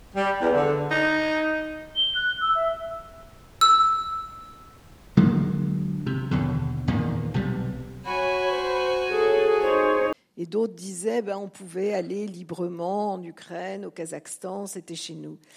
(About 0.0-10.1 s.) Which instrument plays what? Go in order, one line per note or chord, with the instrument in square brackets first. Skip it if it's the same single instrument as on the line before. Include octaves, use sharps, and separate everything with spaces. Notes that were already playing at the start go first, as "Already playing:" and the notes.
[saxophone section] G3
E2
D3
[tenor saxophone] D#4
[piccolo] G7
F#6
E6
E5
[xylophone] E6
[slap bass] D3 F#3 G#3 A#3
C3
D#2 B2 D3
E2 A#2 D#3 A#3
B1 C3 G3
[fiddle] F#4 G#5 [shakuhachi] C#5 [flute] B5
[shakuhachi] C5
[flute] G#4 [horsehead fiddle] A4 [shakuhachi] C#5
[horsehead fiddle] D#4 C#5 [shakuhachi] C5